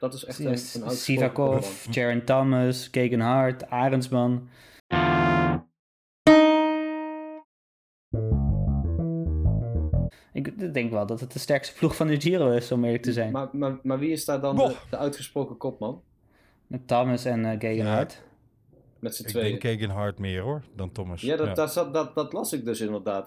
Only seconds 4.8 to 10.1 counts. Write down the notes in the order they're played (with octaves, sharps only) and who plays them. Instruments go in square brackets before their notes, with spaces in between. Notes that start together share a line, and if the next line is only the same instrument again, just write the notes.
[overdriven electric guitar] E2 D3 [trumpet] F4
[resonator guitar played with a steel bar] D#4
[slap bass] A2
C#2
G1
C#2
E2
E3
D#2
G#1
A#2
D#2
E1